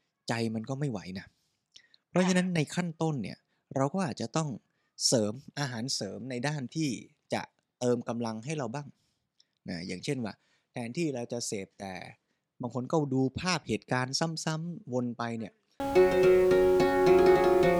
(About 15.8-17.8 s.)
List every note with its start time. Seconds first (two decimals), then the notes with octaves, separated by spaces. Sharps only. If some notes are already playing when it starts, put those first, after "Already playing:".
Already playing: C#4
15.95 F#3 F#4
16.11 C5
16.23 F#3 A#4
16.51 C#4 A#4
16.80 C#4 F#4
17.06 F#3 F4
17.18 G#4
17.26 F#4
17.35 F#3
17.44 F4
17.63 F3 F#4